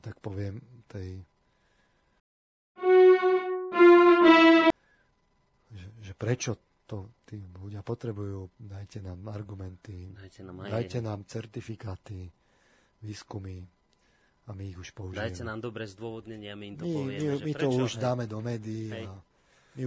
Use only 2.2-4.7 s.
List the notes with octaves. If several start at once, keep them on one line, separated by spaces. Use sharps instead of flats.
F#4
F4
E4